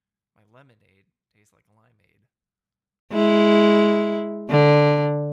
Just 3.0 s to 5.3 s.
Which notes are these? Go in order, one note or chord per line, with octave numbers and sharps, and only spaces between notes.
G#3 E4
D3